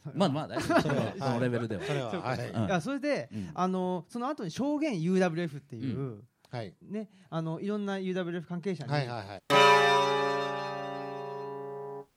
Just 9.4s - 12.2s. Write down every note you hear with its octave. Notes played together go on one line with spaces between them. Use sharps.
C#3 G3